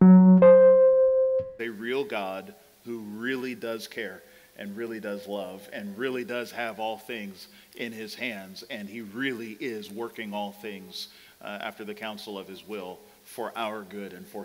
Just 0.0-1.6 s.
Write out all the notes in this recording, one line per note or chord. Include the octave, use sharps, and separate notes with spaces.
F#3
C5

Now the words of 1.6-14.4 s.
a real God who really does care and really does love and really does have all things in his hands, and he really is working all things uh, after the counsel of his will for our good and for